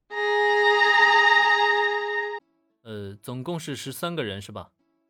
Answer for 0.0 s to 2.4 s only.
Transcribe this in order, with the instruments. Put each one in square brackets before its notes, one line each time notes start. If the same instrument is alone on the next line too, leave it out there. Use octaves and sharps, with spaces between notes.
[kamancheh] G#4 A#5